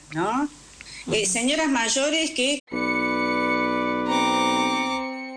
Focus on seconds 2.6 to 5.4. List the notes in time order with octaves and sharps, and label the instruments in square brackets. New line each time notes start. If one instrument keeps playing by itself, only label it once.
[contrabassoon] B1 [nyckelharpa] B4 D5 [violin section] C#7
[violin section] C4 C#7 [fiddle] A#5 D6